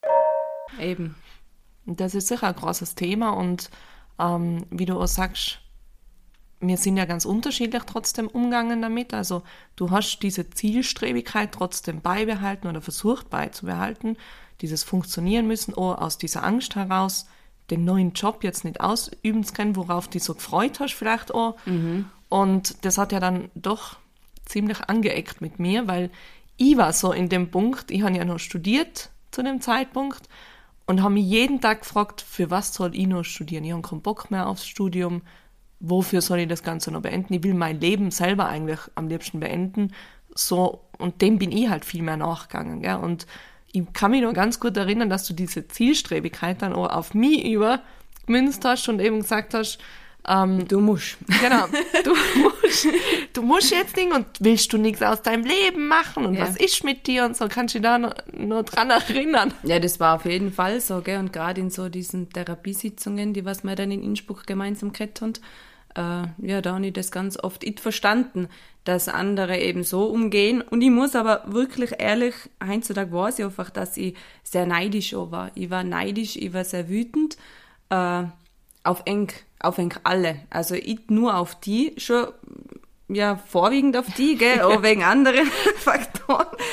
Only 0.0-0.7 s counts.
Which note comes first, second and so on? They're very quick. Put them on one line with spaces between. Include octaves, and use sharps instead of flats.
D#5 C#5 A#5